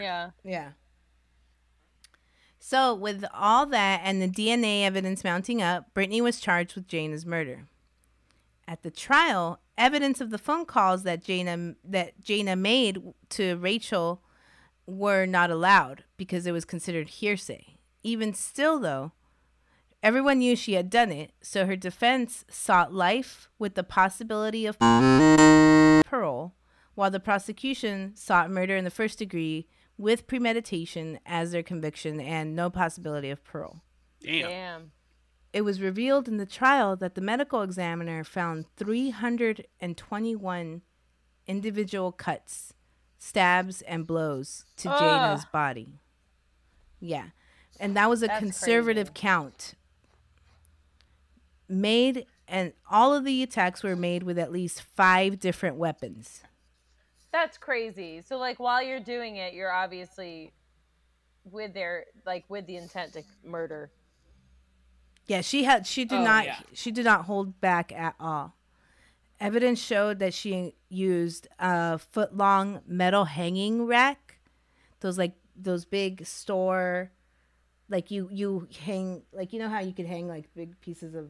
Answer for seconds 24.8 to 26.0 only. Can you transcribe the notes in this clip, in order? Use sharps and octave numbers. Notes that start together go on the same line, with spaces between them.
A#2
C3
D#3
D#3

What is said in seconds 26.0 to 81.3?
parole, while the prosecution sought murder in the first degree with premeditation as their conviction and no possibility of parole. Damn. Damn. It was revealed in the trial that the medical examiner found 321 individual cuts, stabs, and blows to Ugh. Jayna's body. Yeah. And that was a That's conservative crazy. count. Made, and all of the attacks were made with at least five different weapons. That's crazy. So like while you're doing it, you're obviously with their like with the intent to murder. Yeah, she had she did Oh, not yeah. she did not hold back at all. Evidence showed that she used a foot long metal hanging rack. Those like those big store like you you hang like you know how you could hang like big pieces of